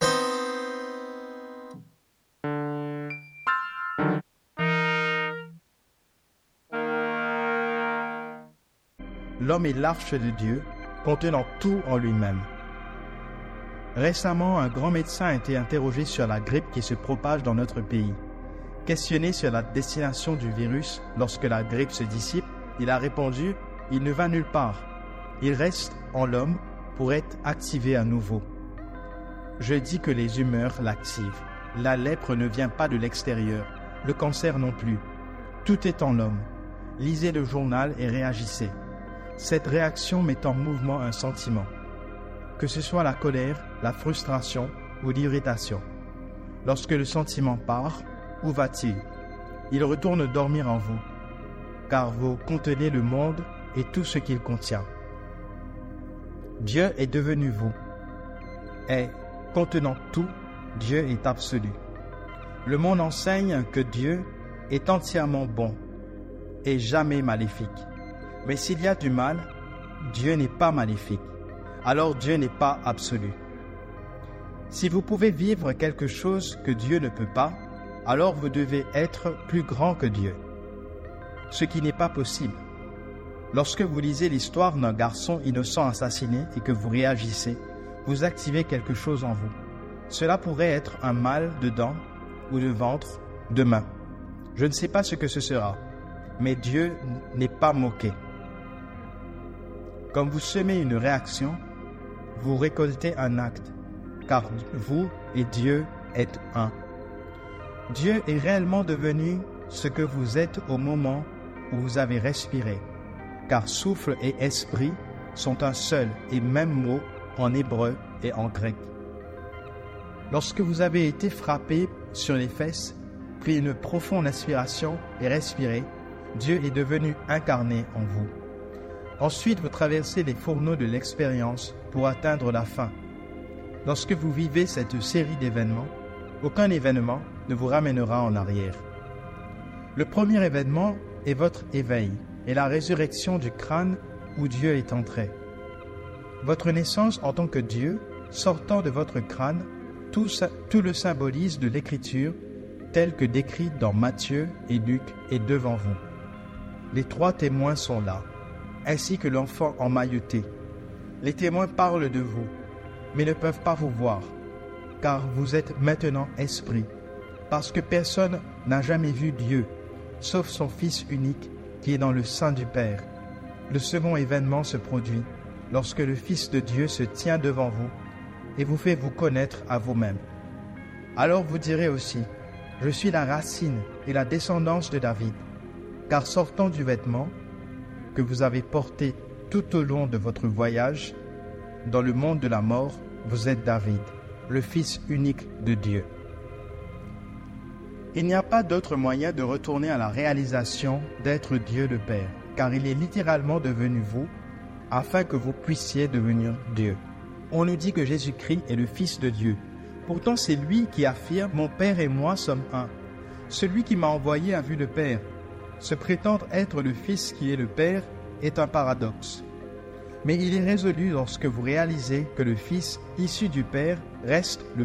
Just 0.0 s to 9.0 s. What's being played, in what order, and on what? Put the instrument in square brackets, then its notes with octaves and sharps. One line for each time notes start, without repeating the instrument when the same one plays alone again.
[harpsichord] B3 C4 D#4 C5
[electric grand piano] D3
D7
C6 E6 F6 G6 A6
D3 D#3 F3 F#3
[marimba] E3 [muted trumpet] D#4 [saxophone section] A#4
[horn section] D#3 A#3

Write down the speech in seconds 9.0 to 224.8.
L'homme est l'arche de Dieu, contenant tout en lui-même. Récemment, un grand médecin a été interrogé sur la grippe qui se propage dans notre pays. Questionné sur la destination du virus lorsque la grippe se dissipe, il a répondu, il ne va nulle part. Il reste en l'homme pour être activé à nouveau. Je dis que les humeurs l'activent. La lèpre ne vient pas de l'extérieur, le cancer non plus. Tout est en l'homme. Lisez le journal et réagissez. Cette réaction met en mouvement un sentiment. Que ce soit la colère, la frustration ou l'irritation. Lorsque le sentiment part, où va-t-il? Il retourne dormir en vous, car vous contenez le monde et tout ce qu'il contient. Dieu est devenu vous. Et, contenant tout, Dieu est absolu. Le monde enseigne que Dieu est entièrement bon et jamais maléfique. Mais s'il y a du mal, Dieu n'est pas maléfique. Alors Dieu n'est pas absolu. Si vous pouvez vivre quelque chose que Dieu ne peut pas, alors vous devez être plus grand que Dieu. Ce qui n'est pas possible. Lorsque vous lisez l'histoire d'un garçon innocent assassiné et que vous réagissez, vous activez quelque chose en vous. Cela pourrait être un mal de dents ou de ventre, de main. Je ne sais pas ce que ce sera, mais Dieu n'est pas moqué. Comme vous semez une réaction, vous récoltez un acte, car vous et Dieu êtes un. Dieu est réellement devenu ce que vous êtes au moment où vous avez respiré car souffle et esprit sont un seul et même mot en hébreu et en grec. Lorsque vous avez été frappé sur les fesses, pris une profonde inspiration et respiré, Dieu est devenu incarné en vous. Ensuite, vous traversez les fourneaux de l'expérience pour atteindre la fin. Lorsque vous vivez cette série d'événements, aucun événement ne vous ramènera en arrière. Le premier événement est votre éveil, et la résurrection du crâne où Dieu est entré. Votre naissance en tant que Dieu, sortant de votre crâne, tout, le symbolise de l'Écriture tel que décrit dans Matthieu et Luc est devant vous. Les trois témoins sont là, ainsi que l'enfant emmailloté. Les témoins parlent de vous, mais ne peuvent pas vous voir, car vous êtes maintenant esprit, parce que personne n'a jamais vu Dieu, sauf son Fils unique qui est dans le sein du Père. Le second événement se produit lorsque le Fils de Dieu se tient devant vous et vous fait vous connaître à vous-même. Alors vous direz aussi, je suis la racine et la descendance de David, car sortant du vêtement que vous avez porté tout au long de votre voyage, dans le monde de la mort, vous êtes David, le Fils unique de Dieu. Il n'y a pas d'autre moyen de retourner à la réalisation d'être Dieu le Père, car il est littéralement devenu vous, afin que vous puissiez devenir Dieu. On nous dit que Jésus-Christ est le Fils de Dieu. Pourtant, c'est lui qui affirme Mon Père et moi sommes un. Celui qui m'a envoyé a vu le Père. Se prétendre être le Fils qui est le Père est un paradoxe. Mais il est résolu lorsque vous réalisez que le Fils issu du Père reste le